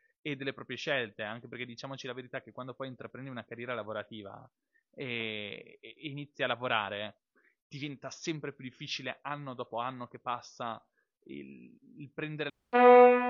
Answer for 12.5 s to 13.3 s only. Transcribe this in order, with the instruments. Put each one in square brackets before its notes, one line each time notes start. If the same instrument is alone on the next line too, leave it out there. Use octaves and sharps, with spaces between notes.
[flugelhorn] B3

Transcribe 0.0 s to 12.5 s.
e delle proprie scelte, anche perché diciamoci la verità che quando poi intraprendi una carriera lavorativa e, e inizi a lavorare, diventa sempre più difficile anno dopo anno che passa il, il prendere